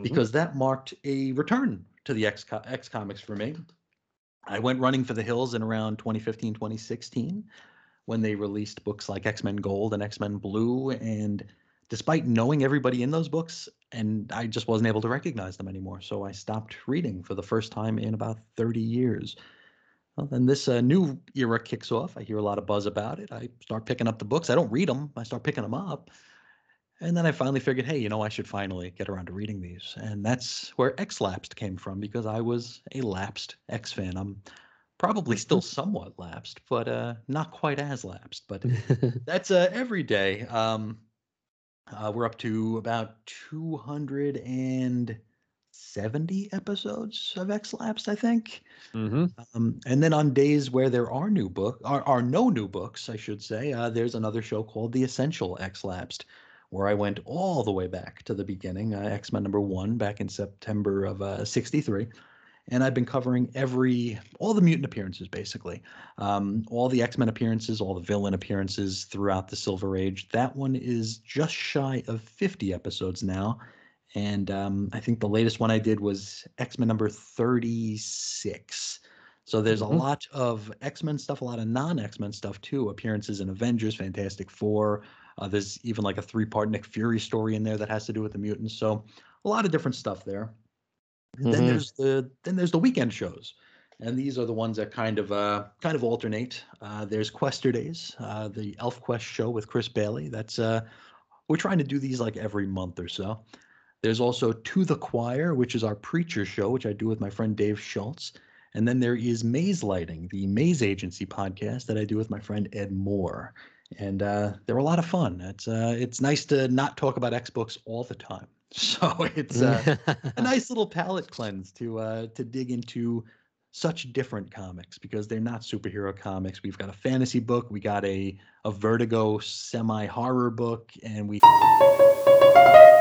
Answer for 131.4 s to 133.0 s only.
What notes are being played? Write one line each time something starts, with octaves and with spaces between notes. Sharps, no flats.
A#5
A5
C#5
C#5
C#5
C#5
F5
F5
D#5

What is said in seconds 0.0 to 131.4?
because that marked a return to the X X comics for me. I went running for the hills in around 2015, 2016 when they released books like X Men Gold and X Men Blue. And despite knowing everybody in those books, and I just wasn't able to recognize them anymore. So I stopped reading for the first time in about 30 years. Well, then this uh, new era kicks off. I hear a lot of buzz about it. I start picking up the books. I don't read them, I start picking them up. And then I finally figured, hey, you know, I should finally get around to reading these. And that's where X Lapsed came from because I was a lapsed X fan. I'm probably still somewhat lapsed, but uh, not quite as lapsed. But that's uh, every day. Um, uh, we're up to about 270 episodes of X Lapsed, I think. Mm-hmm. Um, and then on days where there are new book, are, are no new books, I should say, uh, there's another show called The Essential X Lapsed where I went all the way back to the beginning, uh, X Men number one, back in September of uh, '63. And I've been covering every, all the mutant appearances, basically, um, all the X Men appearances, all the villain appearances throughout the Silver Age. That one is just shy of 50 episodes now. And um, I think the latest one I did was X Men number 36. So there's mm-hmm. a lot of X Men stuff, a lot of non X Men stuff too. Appearances in Avengers, Fantastic Four, uh, there's even like a three part Nick Fury story in there that has to do with the mutants. So a lot of different stuff there. Mm-hmm. Then there's the then there's the weekend shows, and these are the ones that kind of uh, kind of alternate. Uh, there's Quester Days, uh, the Elf Quest show with Chris Bailey. That's uh, we're trying to do these like every month or so. There's also To the Choir, which is our preacher show, which I do with my friend Dave Schultz. And then there is Maze Lighting, the Maze Agency podcast that I do with my friend Ed Moore and uh, they're a lot of fun. It's uh, it's nice to not talk about X books all the time. So it's uh, a nice little palate cleanse to uh, to dig into such different comics because they're not superhero comics. We've got a fantasy book, we got a a Vertigo semi horror book, and we